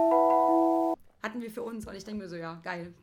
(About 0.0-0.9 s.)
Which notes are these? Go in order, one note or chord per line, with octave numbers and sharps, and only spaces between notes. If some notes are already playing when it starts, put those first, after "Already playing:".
Already playing: E4 E5 A5
B4 F#5 B5
F#5 B5
E4